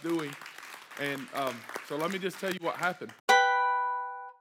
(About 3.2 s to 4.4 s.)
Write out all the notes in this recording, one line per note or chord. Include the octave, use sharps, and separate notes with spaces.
B4 G5 B5